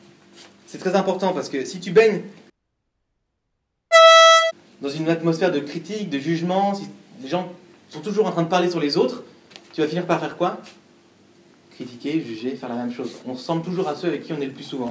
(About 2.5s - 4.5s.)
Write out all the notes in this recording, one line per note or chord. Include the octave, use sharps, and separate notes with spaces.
E5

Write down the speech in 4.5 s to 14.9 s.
dans une atmosphère de critique, de jugement, si les gens sont toujours en train de parler sur les autres, tu vas finir par faire quoi? Critiquer, juger, faire la même chose. On ressemble toujours à ceux avec qui on est le plus souvent.